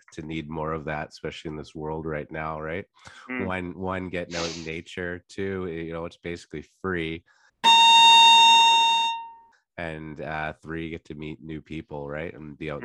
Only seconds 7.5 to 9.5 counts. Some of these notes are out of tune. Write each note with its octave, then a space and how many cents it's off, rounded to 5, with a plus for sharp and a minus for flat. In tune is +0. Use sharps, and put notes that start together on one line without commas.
A#5 -25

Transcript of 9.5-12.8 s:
and uh three get to meet new people right and be out mm-hmm.